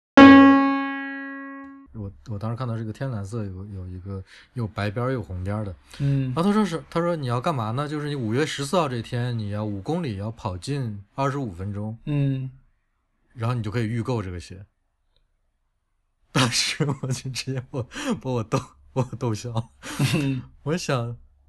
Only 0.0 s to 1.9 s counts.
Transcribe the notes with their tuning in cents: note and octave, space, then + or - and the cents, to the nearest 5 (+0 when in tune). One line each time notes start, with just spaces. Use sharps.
C#4 -20